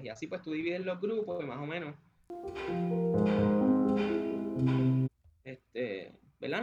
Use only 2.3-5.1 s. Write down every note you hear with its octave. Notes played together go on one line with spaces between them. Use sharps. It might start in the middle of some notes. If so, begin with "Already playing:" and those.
Already playing: F4
G4
F3
A#4
G#2
G#2
C4
G#3
E4
G#3
C3
C3